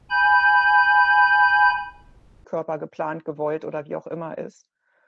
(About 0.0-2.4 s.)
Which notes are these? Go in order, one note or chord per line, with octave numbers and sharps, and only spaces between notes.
G#5 B5 G6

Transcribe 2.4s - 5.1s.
Körper geplant, gewollt oder wie auch immer ist.